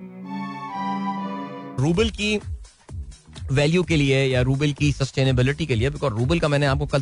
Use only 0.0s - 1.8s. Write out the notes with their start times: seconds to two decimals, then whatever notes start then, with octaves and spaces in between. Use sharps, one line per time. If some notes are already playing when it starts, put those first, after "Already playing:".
Already playing: B2 F#3
0.26 C#3 G3 A5 C#6
0.73 C#3 E3 G3 G5 B5
1.19 C#3 E3 G3 B4 D5